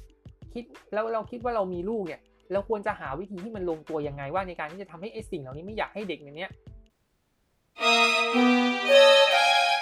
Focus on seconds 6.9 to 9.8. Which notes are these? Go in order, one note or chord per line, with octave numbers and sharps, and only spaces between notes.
A#3 E5 D#6
B3 G4
C#5 D#5 A5 E6
F5 G5 G#5 G#6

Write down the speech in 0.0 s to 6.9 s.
คิดแล้วเราคิดว่าเรามีลูกเนี่ยเราควรจะหาวิธีที่มันลงตัวยังไงว่าในการที่จะทำให้ไอ้สิ่งเหล่านี้ไม่อยากให้เด็กในนี้